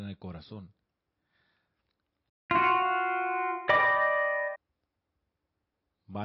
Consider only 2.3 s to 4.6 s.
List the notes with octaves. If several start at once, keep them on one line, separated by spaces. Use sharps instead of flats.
F4 F#4
D5 D#5 G5 B5 D6